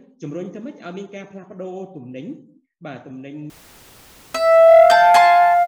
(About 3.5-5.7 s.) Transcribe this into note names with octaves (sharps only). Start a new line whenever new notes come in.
E5
F5
A5 G6
G#5 A5 C6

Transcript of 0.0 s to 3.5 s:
ជំរុញទៅម៉េចឲ្យមានការផ្លាស់ប្ដូរទំនិញបាទទំនិញ